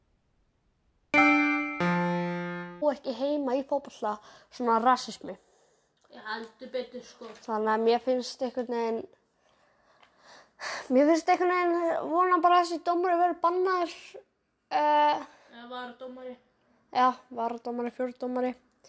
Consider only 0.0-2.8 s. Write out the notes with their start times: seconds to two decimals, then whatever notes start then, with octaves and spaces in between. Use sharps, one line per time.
1.14 D4 G5 E6 C7 D7
1.80 F3